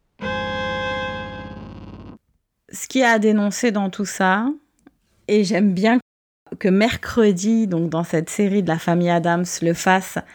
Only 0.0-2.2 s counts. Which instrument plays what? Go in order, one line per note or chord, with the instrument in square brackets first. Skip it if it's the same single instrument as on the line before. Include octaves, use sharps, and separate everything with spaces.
[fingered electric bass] G#1 F2 G#3 [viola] C5 G#5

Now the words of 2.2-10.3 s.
ce qui a dénoncé dans tout ça, et j'aime bien que mercredi, donc dans cette série de la famille Adams, le fasse